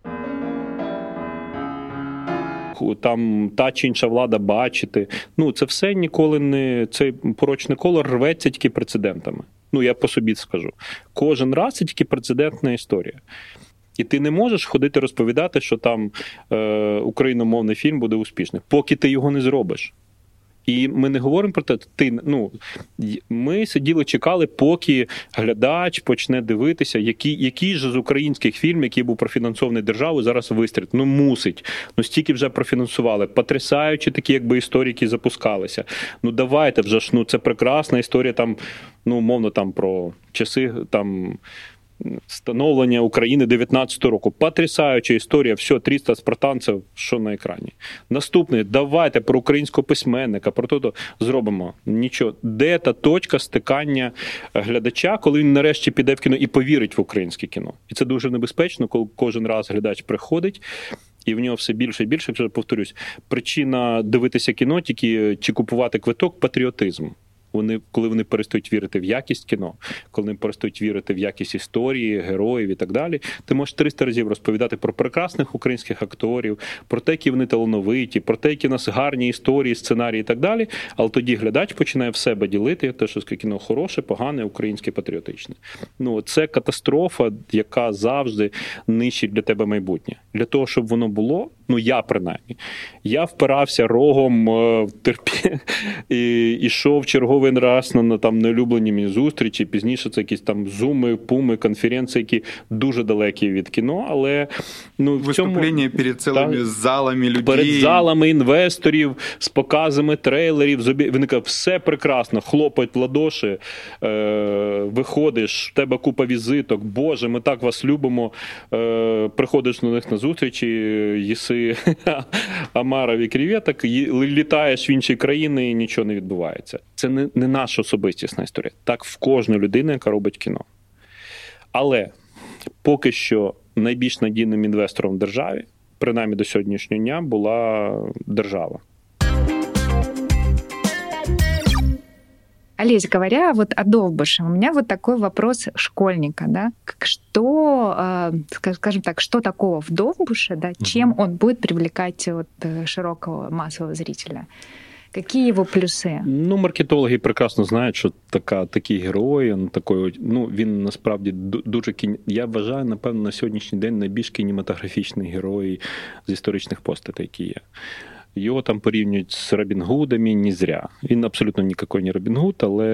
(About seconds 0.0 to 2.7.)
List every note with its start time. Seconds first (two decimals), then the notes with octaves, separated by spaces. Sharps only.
0.05 E2 A#3
0.24 C#4
0.41 E3 A#3
0.60 C#4
0.79 G3 E4
1.16 E2
1.53 C#2
1.90 C#3
2.27 E3 F4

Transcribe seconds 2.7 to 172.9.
там та чи інша влада бачити. Ну це все ніколи не цей порочне коло рветься тільки прецедентами. Ну я по собі скажу. Кожен раз це тільки прецедентна історія. І ти не можеш ходити розповідати, що там е, україномовний фільм буде успішний, поки ти його не зробиш. І ми не говоримо про те, ти ну ми сиділи, чекали, поки глядач почне дивитися, який який ж з українських фільмів, який був профінансований державою, зараз вистрілить. Ну мусить. Ну стільки вже профінансували. Потрясаючи такі, якби історії, які запускалися. Ну давайте вже ж ну це прекрасна історія. Там ну умовно там про часи там становлення України 19 року. Потрясаюча історія, все, 300 спартанців, що на екрані. Наступне, давайте про українського письменника, про то зробимо нічого. Де та точка стикання глядача, коли він нарешті піде в кіно і повірить в українське кіно? І це дуже небезпечно, коли кожен раз глядач приходить. І в нього все більше і більше, вже повторюсь, причина дивитися кіно тільки чи купувати квиток патріотизм. Вони, коли вони перестають вірити в якість кіно, коли вони перестають вірити в якість історії, героїв і так далі, ти можеш 300 разів розповідати про прекрасних українських акторів, про те, які вони талановиті, про те, які у нас гарні історії, сценарії і так далі. Але тоді глядач починає в себе ділити, те, що кіно хороше, погане, українське, патріотичне. Ну це катастрофа, яка завжди нищить для тебе майбутнє. Для того, щоб воно було, ну я принаймні, я впирався рогом в терпі і йшов черговий раз на там неулюблені мені зустрічі. Пізніше це якісь там зуми, пуми, конференції, які дуже далекі від кіно. Але ну в цьому перед цілими та, залами людей. перед залами інвесторів з показами трейлерів. Зобі... Виникає все прекрасно, хлопають в ладоші, е, виходиш, в тебе купа візиток. Боже, ми так вас любимо. Е, Приходиш на них на зустрічі, їси амарові креветок, літаєш в інші країни і нічого не відбувається. Це не не наша особистісна історія. Так в кожну людину, яка робить кіно. Але поки що найбільш надійним інвестором в державі, принаймні до сьогоднішнього дня, була держава. Олесь, говоря вот о Довбыше, у меня вот такой вопрос школьника, да, что, э, скажем так, что такого в Довбуше, да, чем он будет привлекать вот э, широкого массового зрителя? Які його плюси? Ну, маркетологи прекрасно знають, що така такий герой, ну, такий, ну він насправді дуже кін... Я вважаю, напевно, на сьогоднішній день найбільш кінематографічний герой з історичних постатей, які є. Його там порівнюють з Робін Гудами, не зря. Він абсолютно ніякий не Робін Гуд, але